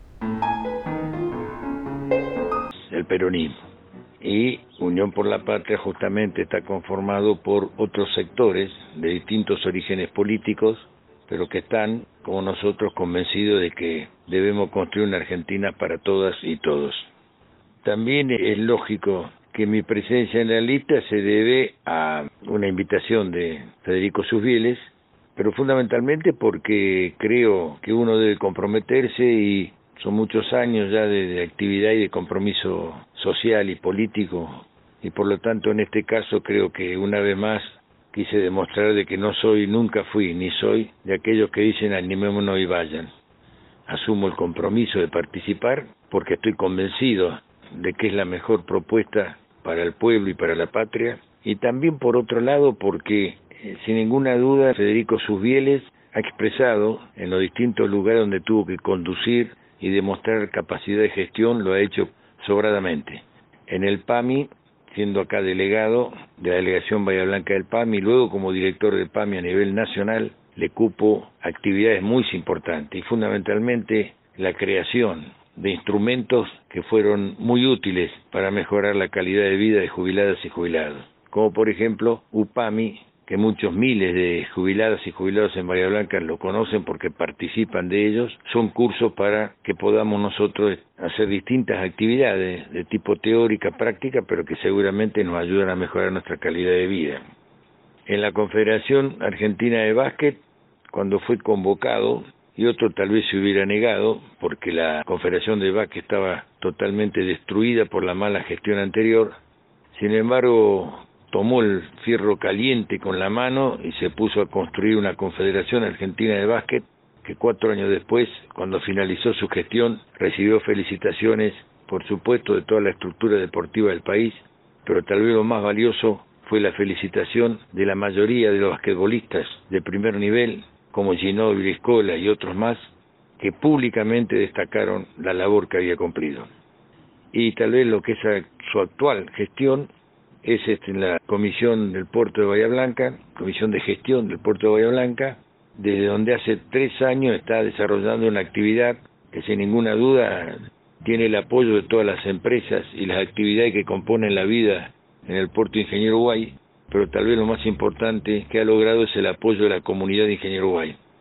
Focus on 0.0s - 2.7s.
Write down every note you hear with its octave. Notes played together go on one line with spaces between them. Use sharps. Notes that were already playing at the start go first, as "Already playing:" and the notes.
A2
G#5
B4
D#3
F4
B1
C#4
C#3
C5
F2
D#6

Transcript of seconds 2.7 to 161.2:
el peronismo. Y Unión por la Patria justamente está conformado por otros sectores de distintos orígenes políticos, pero que están, como nosotros, convencidos de que debemos construir una Argentina para todas y todos. También es lógico que mi presencia en la lista se debe a una invitación de Federico Susbieles, pero fundamentalmente porque creo que uno debe comprometerse y son muchos años ya de, de, actividad y de compromiso social y político y por lo tanto en este caso creo que una vez más quise demostrar de que no soy, nunca fui ni soy de aquellos que dicen animémonos y vayan. Asumo el compromiso de participar porque estoy convencido de que es la mejor propuesta para el pueblo y para la patria y también por otro lado porque eh, sin ninguna duda Federico Susbieles ha expresado en los distintos lugares donde tuvo que conducir y demostrar capacidad de gestión lo ha hecho sobradamente. En el PAMI, siendo acá delegado de la delegación Bahía Blanca del PAMI, luego como director del PAMI a nivel nacional, le cupo actividades muy importantes y fundamentalmente la creación de instrumentos que fueron muy útiles para mejorar la calidad de vida de jubiladas y jubilados, como por ejemplo UPAMI, que muchos miles de jubiladas y jubilados en Bahía Blanca lo conocen porque participan de ellos, son cursos para que podamos nosotros hacer distintas actividades de tipo teórica, práctica, pero que seguramente nos ayudan a mejorar nuestra calidad de vida. En la Confederación Argentina de Básquet, cuando fue convocado y otro tal vez se hubiera negado porque la Confederación de Vázquez estaba totalmente destruida por la mala gestión anterior. Sin embargo, tomó el fierro caliente con la mano y se puso a construir una Confederación Argentina de Básquet que cuatro años después, cuando finalizó su gestión, recibió felicitaciones, por supuesto, de toda la estructura deportiva del país, pero tal vez lo más valioso fue la felicitación de la mayoría de los basquetbolistas de primer nivel, como Ginóbili Escola y otros más, que públicamente destacaron la labor que había cumplido. Y tal vez lo que es su actual gestión es este, en la comisión del puerto de Bahía Blanca, comisión de gestión del puerto de Bahía Blanca, desde donde hace tres años está desarrollando una actividad que sin ninguna duda tiene el apoyo de todas las empresas y las actividades que componen la vida en el puerto de Ingeniero Guay, pero tal vez lo más importante que ha logrado es el apoyo de la comunidad de Ingeniero Guay.